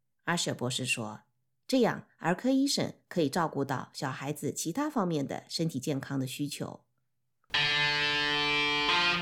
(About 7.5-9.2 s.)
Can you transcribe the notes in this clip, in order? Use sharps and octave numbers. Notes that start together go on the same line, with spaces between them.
D3
F3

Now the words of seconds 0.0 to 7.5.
阿舍博士说，这样儿科医生可以照顾到小孩子其他方面的身体健康的需求。